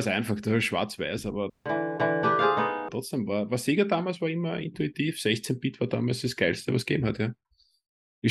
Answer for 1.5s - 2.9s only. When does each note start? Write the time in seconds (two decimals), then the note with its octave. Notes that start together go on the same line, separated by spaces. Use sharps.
1.66 D3 E3
2.00 D3 E3
2.23 D4 G4 B4
2.39 G#4 C5 D5 F5
2.57 B3 D#4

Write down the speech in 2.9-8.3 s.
trotzdem war, was Sega damals war immer intuitiv, 16-Bit war damals das geilste, was es gegeben hat, ja. Ich